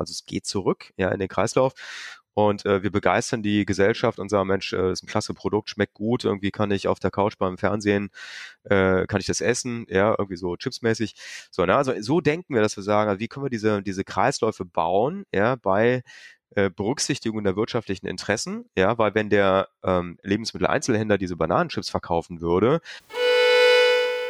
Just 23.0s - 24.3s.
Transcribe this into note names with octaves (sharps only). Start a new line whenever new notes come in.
A4 B4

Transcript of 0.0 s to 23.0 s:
also es geht zurück, ja, in den Kreislauf und äh, wir begeistern die Gesellschaft und sagen, Mensch, äh, ist ein klasse Produkt, schmeckt gut, irgendwie kann ich auf der Couch beim Fernsehen, äh, kann ich das essen, ja, irgendwie so chipsmäßig. So, ne? also so denken wir, dass wir sagen, also wie können wir diese, diese Kreisläufe bauen, ja, bei äh, Berücksichtigung der wirtschaftlichen Interessen, ja, weil wenn der ähm, Lebensmitteleinzelhändler diese Bananenchips verkaufen würde,